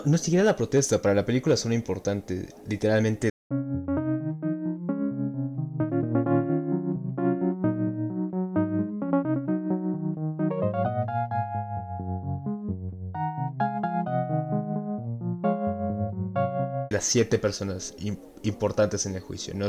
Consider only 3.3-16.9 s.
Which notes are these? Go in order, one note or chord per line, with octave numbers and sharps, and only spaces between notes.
C3 C#4
F2
C#4
C3 D#4
D#3
F3 D#4
F3
G#3 C#4
C3
C3
D#3
A#2 D#4
C#4 F4
A#2 D#4
C#4 F4
D#3 C#4 F4
D#3
F#3
C3
F#3 C#4 F4
F#3
A#2 D#4
A#2
F#3
F#3
G#2 D#4
G#3
F3 C#4
C#4
C3 D#4
C#4
F#3 D#4
F#3
D#3
D#3
F#3 D#4
A#4 C#5
G#2 C5 D#5
C#5 F5
A#2 D#5 F#5
A#2 F5 G#5
G#2 F5 G#5
G#2
F#2
F#2
C#3
G#3
F#2
F#2
D#3 F#5 A#5
C3
G#3 F5 G#5
F3 F5 G#5
C3 D#5 F#5
D#3
G#3
G#3
A#2
F3
G#3 C#5 F5
F#2
G#2
F#3
C3 C#5 F5
C3